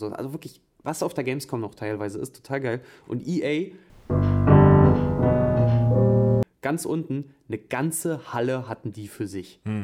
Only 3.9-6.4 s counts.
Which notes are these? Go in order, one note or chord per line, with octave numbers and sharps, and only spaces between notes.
G1
F2 D3 G3
E2
B2 F#3 B3
A#2
G3 C4